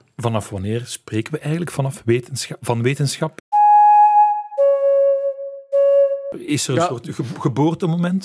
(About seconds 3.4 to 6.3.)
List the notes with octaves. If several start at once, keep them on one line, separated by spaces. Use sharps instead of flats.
G#5
C#5
C#5